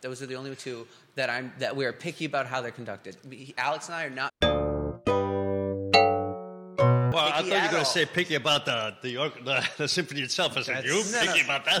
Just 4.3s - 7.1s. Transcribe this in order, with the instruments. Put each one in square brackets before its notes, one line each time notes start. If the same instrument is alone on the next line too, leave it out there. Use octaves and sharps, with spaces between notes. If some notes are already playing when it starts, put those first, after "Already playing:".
[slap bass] D2 [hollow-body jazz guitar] A#2 F3 D#5 [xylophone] D5
[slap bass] G2 [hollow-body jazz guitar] G3 B4 D#5
[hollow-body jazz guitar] F#3 [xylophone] A4 F5 G5
[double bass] B2 [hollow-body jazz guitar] C#5 C6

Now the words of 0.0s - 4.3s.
Those are the only two that I'm that we are picky about how they're conducted. We- Alex and I are not.